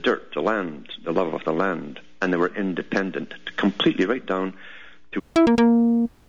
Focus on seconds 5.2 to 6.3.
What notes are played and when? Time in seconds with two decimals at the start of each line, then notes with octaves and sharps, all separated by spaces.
5.36 E4
5.47 A#3
5.58 A#3